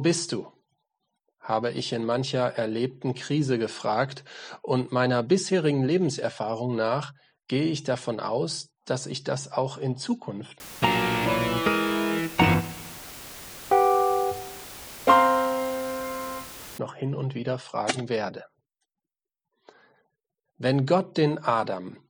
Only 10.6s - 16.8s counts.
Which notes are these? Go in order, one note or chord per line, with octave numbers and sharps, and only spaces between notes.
B1 A#2 F#3 A#3 D4 A#5
E3 C#5 D5 B5
G#3 G#4 A#4 D#7
G1 F2 E3 F3 F#5 A#5 E7
G4 B4 F#5 D6
C4 F5 A#5 C6